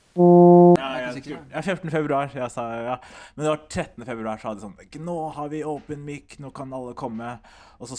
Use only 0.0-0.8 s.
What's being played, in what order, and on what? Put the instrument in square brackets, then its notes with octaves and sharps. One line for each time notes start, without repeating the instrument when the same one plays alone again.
[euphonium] F3